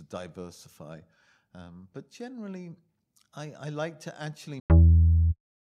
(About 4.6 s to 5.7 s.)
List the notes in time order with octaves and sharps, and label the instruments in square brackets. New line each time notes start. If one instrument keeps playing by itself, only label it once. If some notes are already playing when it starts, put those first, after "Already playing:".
[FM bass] E2